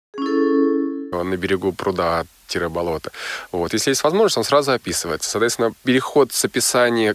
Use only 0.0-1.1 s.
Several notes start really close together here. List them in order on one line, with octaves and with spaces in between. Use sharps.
G#4 C#4 E4 A4